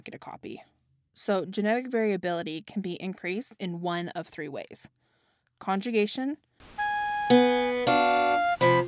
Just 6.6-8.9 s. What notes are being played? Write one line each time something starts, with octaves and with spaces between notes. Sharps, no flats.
G#5
B3
D4 F#4 F5
C3 F3 B5